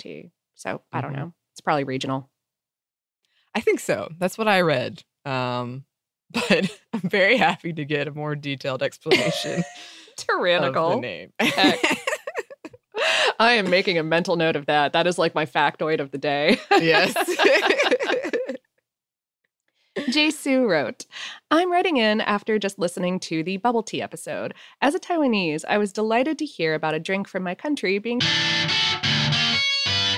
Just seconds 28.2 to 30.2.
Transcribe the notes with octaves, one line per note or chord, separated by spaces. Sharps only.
E3 D4
F#4 A4
D2 B2
A#3 G4
C#5
G2 B4